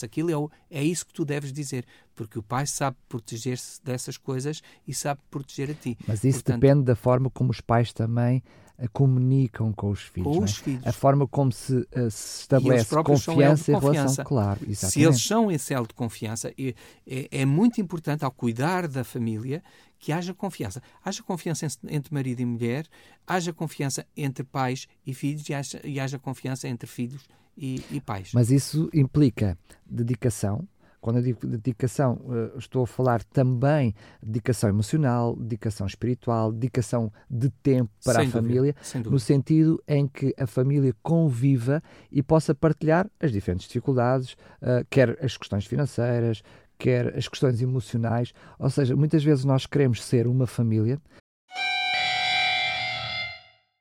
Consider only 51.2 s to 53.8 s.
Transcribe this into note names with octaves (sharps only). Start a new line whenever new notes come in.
F#5 G5
E5 F5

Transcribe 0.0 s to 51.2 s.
aquilo, é, é isso que tu deves dizer, porque o pai sabe proteger-se dessas coisas e sabe proteger a ti. Mas isso Portanto, depende da forma como os pais também comunicam com os filhos. Com é? os filhos. A forma como se, uh, se estabelece confiança em relação, claro, exatamente. Se eles são esse elo de confiança, é, é, é, muito importante ao cuidar da família que haja confiança. Haja confiança entre marido e mulher, haja confiança entre pais e filhos e haja, e haja confiança entre filhos e, e pais. Mas isso implica dedicação, quando eu digo dedicação, eh, estou a falar também de dedicação emocional, dedicação espiritual, dedicação de tempo para sem a família, no sentido em que a família conviva e possa partilhar as diferentes dificuldades, eh, quer as questões financeiras, quer as questões emocionais, ou seja, muitas vezes nós queremos ser uma família,